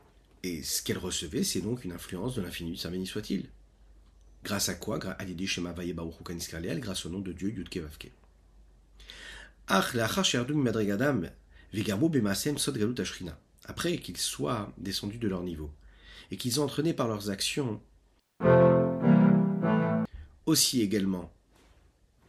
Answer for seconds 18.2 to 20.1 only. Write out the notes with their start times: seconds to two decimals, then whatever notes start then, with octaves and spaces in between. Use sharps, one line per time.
18.41 F2 C3 F3 A3
19.01 C3 E3 G3 A#3
19.61 A2 E3 A3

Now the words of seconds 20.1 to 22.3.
aussi également